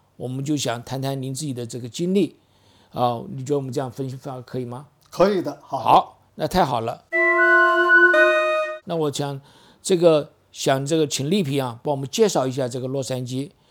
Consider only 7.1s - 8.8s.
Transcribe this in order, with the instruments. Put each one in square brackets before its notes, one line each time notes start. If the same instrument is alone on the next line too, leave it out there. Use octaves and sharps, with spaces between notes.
[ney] F4 [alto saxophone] E5 [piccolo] B6
[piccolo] F#6
[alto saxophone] D#5